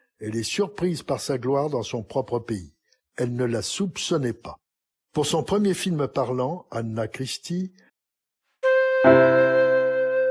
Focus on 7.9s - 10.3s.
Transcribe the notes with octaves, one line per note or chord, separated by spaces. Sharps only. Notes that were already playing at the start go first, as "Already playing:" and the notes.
C5
C3 E4